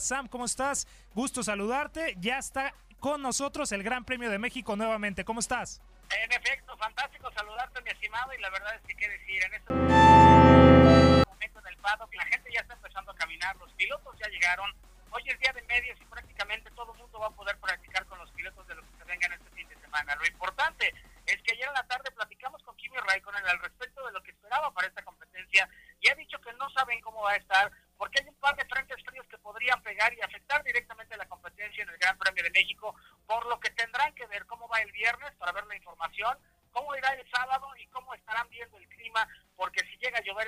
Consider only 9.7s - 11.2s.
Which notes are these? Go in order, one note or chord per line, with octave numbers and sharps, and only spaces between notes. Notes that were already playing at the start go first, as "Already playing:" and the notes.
Already playing: E2 C3 F#3 C4
A5
E5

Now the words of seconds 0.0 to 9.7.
Sam, ¿cómo estás? Gusto saludarte. Ya está con nosotros el Gran Premio de México nuevamente. ¿Cómo estás? En efecto, fantástico saludarte, mi estimado, y la verdad es que qué decir, en este